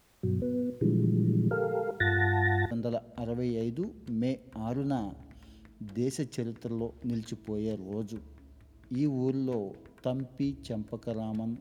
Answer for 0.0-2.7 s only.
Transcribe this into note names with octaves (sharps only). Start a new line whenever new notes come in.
G2 B2 F#3
B3
A#2 D3 E3 F3 G3 G#3
G4 A4 A#4 F5
G2 F4 F#5 A5 A6 A#6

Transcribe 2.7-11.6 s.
వందల అరవై ఐదు మే ఆరున దేశ చరిత్రలో నిలిచిపోయే రోజు. ఈ ఊరిలో తంపి చంపకరామన్